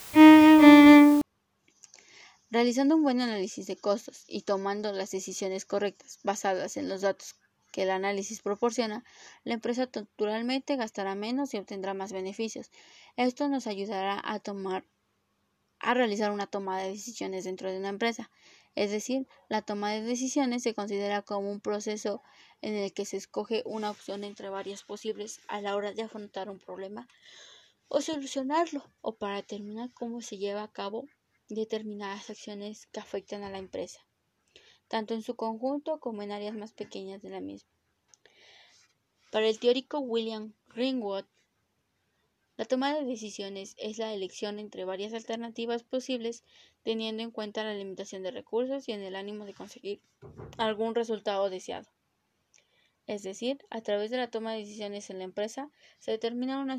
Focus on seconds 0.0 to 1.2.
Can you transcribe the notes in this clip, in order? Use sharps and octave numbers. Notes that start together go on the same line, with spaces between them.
D#4
D4